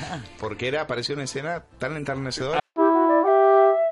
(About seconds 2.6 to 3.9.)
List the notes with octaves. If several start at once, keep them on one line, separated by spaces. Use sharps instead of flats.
E4 G4
F#4
D5
G4 E5 F#5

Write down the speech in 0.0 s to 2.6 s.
Porque era, apareció una escena tan enternecedora.